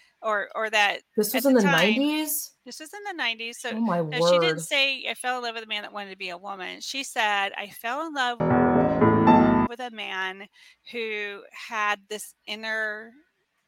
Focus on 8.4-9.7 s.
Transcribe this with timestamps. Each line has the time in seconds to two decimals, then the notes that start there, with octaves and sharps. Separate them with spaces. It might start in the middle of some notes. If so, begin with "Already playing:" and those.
Already playing: E1
8.50 E2
8.76 A1
9.01 A2
9.27 B1 A5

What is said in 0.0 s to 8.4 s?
Or, or that this was in the, 90s this was in the 90s so oh my no, word she didn't say i fell in love with a man that wanted to be a woman. She said i fell in love